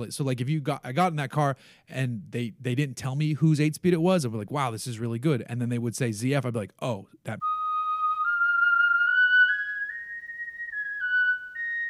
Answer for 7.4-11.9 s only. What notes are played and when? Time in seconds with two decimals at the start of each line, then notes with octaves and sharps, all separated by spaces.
7.42 D#6
8.24 F6
9.07 F#6
9.48 G#6
9.90 A#6
10.73 G#6
11.01 F#6
11.55 A#6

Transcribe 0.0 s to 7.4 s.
So, like, if you got, I got in that car, and they they didn't tell me whose eight speed it was, I'd be like, "Wow, this is really good." And then they would say ZF, I'd be like, "Oh, that